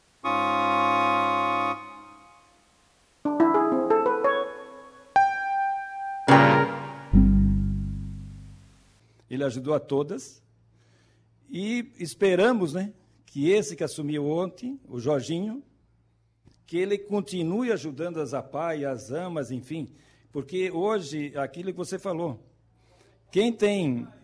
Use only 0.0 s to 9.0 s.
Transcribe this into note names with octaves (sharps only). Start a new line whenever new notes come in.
G#2 C#4 F4 C#6 D#6
D4
E4
G#4
C4
A4
B4
C#5
G5
G2 A#2 C#3 A#4 G5
G1 G3 C4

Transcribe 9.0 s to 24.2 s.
Ele ajudou a todas. E esperamos, né, que esse que assumiu ontem, o Jorginho, que ele continue ajudando as APAI, as AMAs, enfim, porque hoje, aquilo que você falou, quem tem,